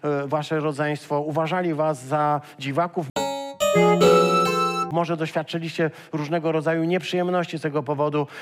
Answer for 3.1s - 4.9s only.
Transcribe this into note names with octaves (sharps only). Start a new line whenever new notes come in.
C#4 A#5
D5 D#5
F3 G#4
F#3 B3 C#4 G#4 B4 E6
A4 G5 C6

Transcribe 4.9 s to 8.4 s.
Może doświadczyliście różnego rodzaju nieprzyjemności z tego powodu,